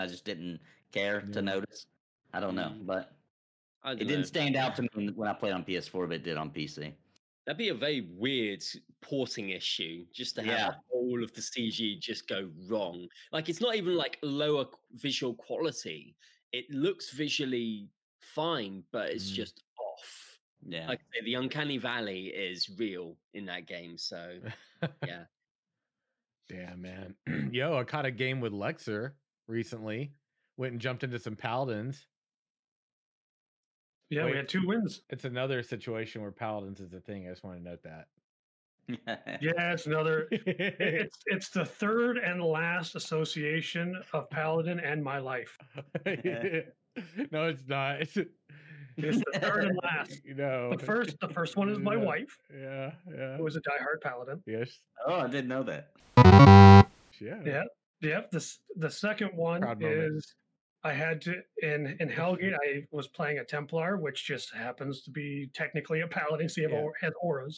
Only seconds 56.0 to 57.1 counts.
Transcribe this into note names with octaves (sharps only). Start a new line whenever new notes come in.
B2
F#2
G2
C#3
G2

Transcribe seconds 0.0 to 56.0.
I just didn't care Yeah. to notice. I don't know, Mm. but it don't didn't know. stand out to me when I played on PS4, but it did on PC. That'd be a very weird porting issue just to have Yeah. whole of the CG just go wrong. Like it's not even like lower visual quality. It looks visually fine, but it's Mm. just off. Yeah. Like I say, the uncanny valley is real in that game. So yeah. Damn, man. Yo, I caught a game with Lexer recently. Went and jumped into some paladins. Yeah, Wait. we had two wins. It's another situation where paladins is a thing. I just want to note that. Yeah, it's another. It's it's the third and last association of Paladin and my life. no, it's not. It's, It's the third and last. you know. The first, the first one is my Yeah. wife, Yeah, yeah. who was a diehard Paladin. yes. oh, I didn't know that.